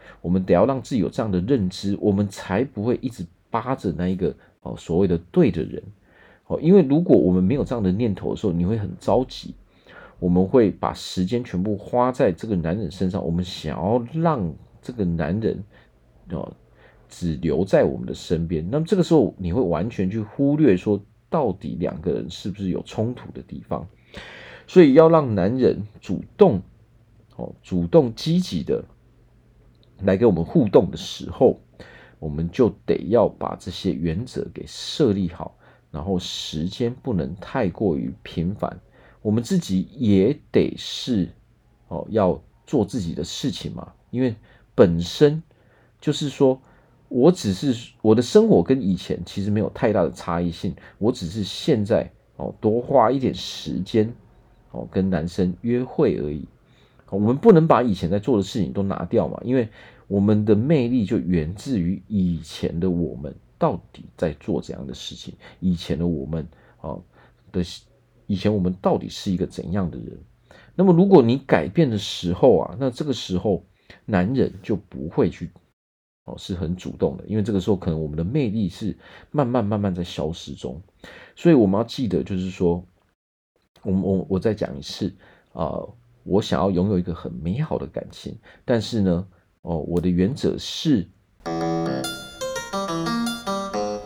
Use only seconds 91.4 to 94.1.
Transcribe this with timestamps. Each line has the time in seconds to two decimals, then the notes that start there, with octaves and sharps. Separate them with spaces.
91.46 E2
91.61 E2
91.86 C2
92.04 F5
92.41 C5
92.56 A#4
92.73 G3
92.88 E3
93.06 A#3
93.27 F5
93.47 G3
93.74 G#2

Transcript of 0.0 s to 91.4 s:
我们得要让自己有这样的认知，我们才不会一直扒着那一个哦所谓的对的人。哦，因为如果我们没有这样的念头的时候，你会很着急。我们会把时间全部花在这个男人身上，我们想要让这个男人哦只留在我们的身边。那么这个时候，你会完全去忽略说，到底两个人是不是有冲突的地方？所以要让男人主动哦，主动积极的来跟我们互动的时候，我们就得要把这些原则给设立好，然后时间不能太过于频繁。我们自己也得是哦，要做自己的事情嘛。因为本身就是说，我只是我的生活跟以前其实没有太大的差异性，我只是现在哦多花一点时间哦跟男生约会而已。我们不能把以前在做的事情都拿掉嘛，因为我们的魅力就源自于以前的我们到底在做怎样的事情，以前的我们哦的。以前我们到底是一个怎样的人？那么如果你改变的时候啊，那这个时候男人就不会去哦，是很主动的，因为这个时候可能我们的魅力是慢慢慢慢在消失中。所以我们要记得，就是说，我我我再讲一次啊，我想要拥有一个很美好的感情，但是呢，哦，我的原则是，